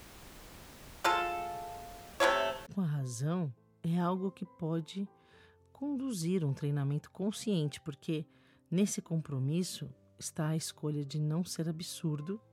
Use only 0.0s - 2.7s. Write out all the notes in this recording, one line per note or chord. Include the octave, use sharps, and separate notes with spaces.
G#3 F4 A4
C3 G3 A3 C#5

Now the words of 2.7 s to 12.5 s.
com a razão é algo que pode conduzir um treinamento consciente, porque nesse compromisso está a escolha de não ser absurdo